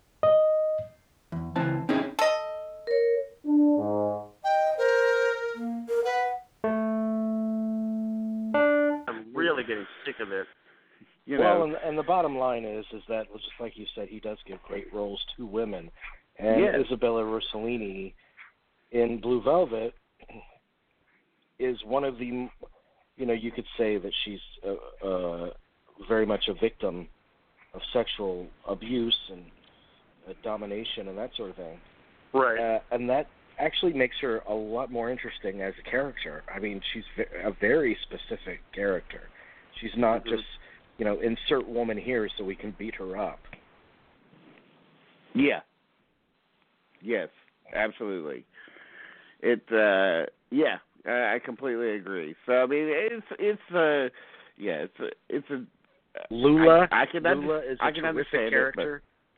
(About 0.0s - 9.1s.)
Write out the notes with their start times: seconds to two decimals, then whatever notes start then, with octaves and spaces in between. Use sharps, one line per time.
0.23 D#5
1.32 E2
1.56 C#2 E3 C4 A5
1.89 C4 C#4 D#4 E4 G#4
2.19 A4 D#5
2.87 A#4 C#5
3.46 D4
3.78 G#2
4.44 D#5 G5
4.78 A#4 C5
5.55 A#3
5.89 A#4
6.05 B4 F#5
6.64 A3
8.54 D4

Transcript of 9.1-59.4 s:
I'm really getting sick of it. You well, know. and, and the bottom line is, is that just like you said, he does give great roles to women, and Yes. Isabella Rossellini in Blue Velvet is one of the, you know, you could say that she's uh, uh, very much a victim of sexual abuse and uh, domination and that sort of thing, Right. uh, and that actually makes her a lot more interesting as a character. I mean, she's a very specific character. She's not Mhm. just, you know, insert woman here so we can beat her up. Yeah. Yes, absolutely. It uh yeah, I I completely agree. So I mean it's it's uh yeah, it's a it's a Lula, I, I can Lula is a I can terrific understand character.